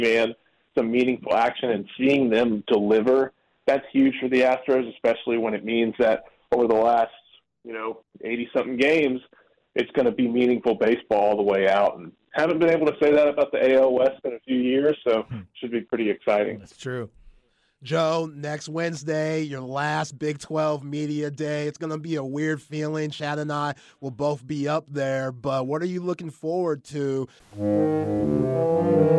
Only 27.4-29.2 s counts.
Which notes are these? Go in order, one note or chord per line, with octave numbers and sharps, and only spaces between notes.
G#2
D#3
G#2
D2
C3
E3
G2 F3
D#3
E3